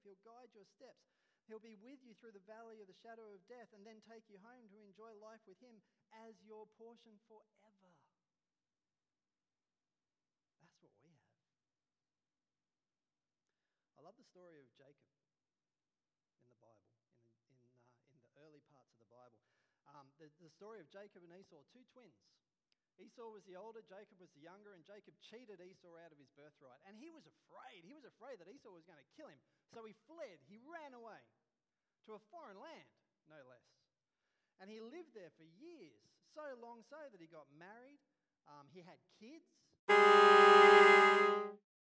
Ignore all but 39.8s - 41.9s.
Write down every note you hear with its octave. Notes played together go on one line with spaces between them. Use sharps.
G3 G#3 G4 G#4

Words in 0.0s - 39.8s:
He'll guide your steps. He'll be with you through the valley of the shadow of death and then take you home to enjoy life with Him as your portion forever. That's what we have. I love the story of Jacob in the Bible, in the, in, uh, in the early parts of the Bible. Um, the, the story of Jacob and Esau, two twins. Esau was the older, Jacob was the younger, and Jacob cheated Esau out of his birthright. And he was afraid. He was afraid that Esau was going to kill him. So he fled, he ran away to a foreign land, no less. And he lived there for years, so long so that he got married, um, he had kids,